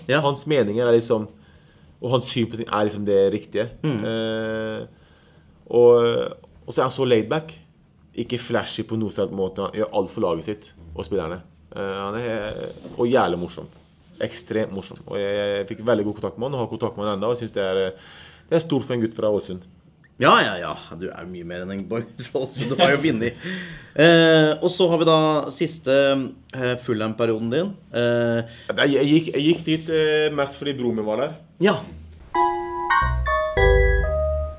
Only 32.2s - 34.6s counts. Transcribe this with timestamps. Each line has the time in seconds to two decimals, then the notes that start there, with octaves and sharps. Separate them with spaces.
32.35 F4 G#5 B5
32.90 A#5 C6 C#6 F#6 G6 A#6
33.02 B1
33.26 D#5 C#6 A6
33.57 G#1 D2 G4 B4 G#6 B6
34.00 D2 D#5